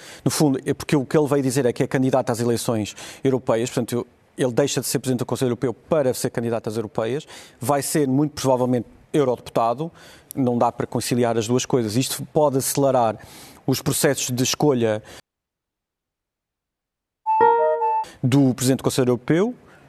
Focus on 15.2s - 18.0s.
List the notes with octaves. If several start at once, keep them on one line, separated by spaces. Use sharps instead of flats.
A5
A#4
D#5
A5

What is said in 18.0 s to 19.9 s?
do Presidente do Conselho Europeu.